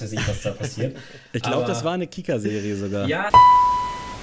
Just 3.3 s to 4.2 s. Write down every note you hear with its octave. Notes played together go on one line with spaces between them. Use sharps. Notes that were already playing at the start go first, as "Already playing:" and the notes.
B5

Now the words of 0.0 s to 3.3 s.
weiß ich, was da passiert. ich glaube, das war eine Kika-Serie sogar. Ja,